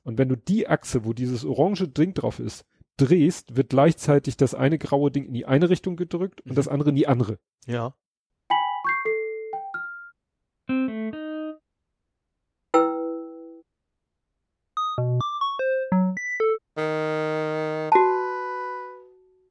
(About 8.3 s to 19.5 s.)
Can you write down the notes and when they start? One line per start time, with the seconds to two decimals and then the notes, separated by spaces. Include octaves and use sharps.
8.50 G5 G#5 B5 B6 F#7
8.84 C#6 G6 C7
9.05 A4 C7
9.53 G5
9.74 F6
10.69 C4
10.88 A3
11.13 D#4
12.74 E4 B4 G5 E6
14.77 D#6
14.98 B2
15.21 D6
15.41 C#6
15.59 C5
15.92 F#3
16.17 B6
16.40 A4
16.77 D#3
17.92 F#4 B4 A5